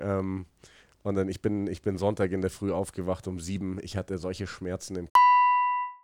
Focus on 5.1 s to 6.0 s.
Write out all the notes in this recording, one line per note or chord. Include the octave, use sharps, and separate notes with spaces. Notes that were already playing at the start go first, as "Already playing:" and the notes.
B5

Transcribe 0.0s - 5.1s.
Ähm, und dann, ich bin, ich bin Sonntag in der Früh aufgewacht um sieben. Ich hatte solche Schmerzen im